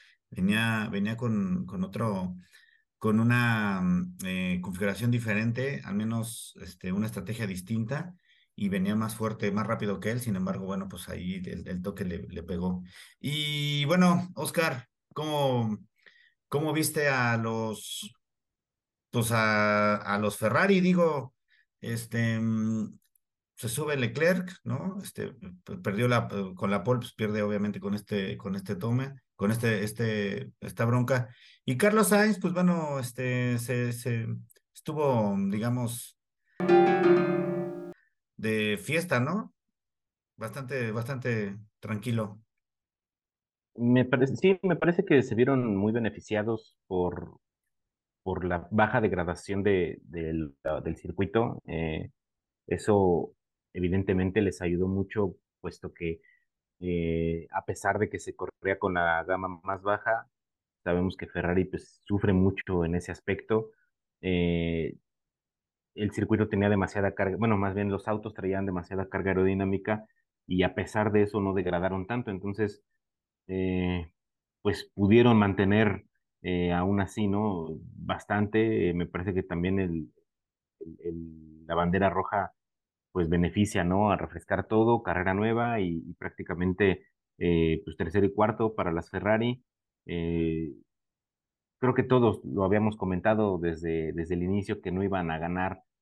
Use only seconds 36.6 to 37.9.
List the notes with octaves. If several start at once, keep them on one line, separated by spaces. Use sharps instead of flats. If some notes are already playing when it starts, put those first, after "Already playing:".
Already playing: F#2 D3 F3
F4 G4
E4 F#4
F#2 D3 F3 D#4 F4
D#4 F4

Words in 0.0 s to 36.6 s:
Venía, venía con, con otro, con una eh, configuración diferente, al menos este, una estrategia distinta, y venía más fuerte, más rápido que él. Sin embargo, bueno, pues ahí el, toque le, pegó. Y bueno, Oscar, ¿cómo, cómo viste a los, pues a, a los Ferrari? Digo, este, mm, se sube Leclerc, ¿no? Este, perdió la, con la pole, pues pierde obviamente con este, con este tome, con este, este, esta bronca. Y Carlos Sainz, pues bueno, este, se estuvo, digamos,